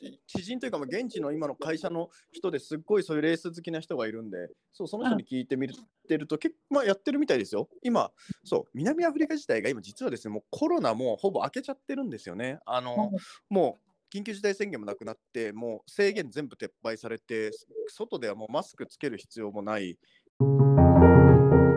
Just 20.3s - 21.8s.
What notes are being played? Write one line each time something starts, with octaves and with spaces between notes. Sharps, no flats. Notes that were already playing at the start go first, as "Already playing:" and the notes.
C#3
C#3
F2 D#5
F2
A#4
C#3
G#4
C#3
F2 A#4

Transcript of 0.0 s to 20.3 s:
知人というか、まあ、現地の今の会社の人ですっごいそういうレース好きな人がいるんで、そうその人に聞いてみるてると、結構、まあ、やってるみたいですよ。今、そう、南アフリカ自体が今、実はですね、もうコロナもほぼ明けちゃってるんですよね。あの、もう緊急事態宣言もなくなって、もう制限全部撤廃されて、外ではもうマスクつける必要もない。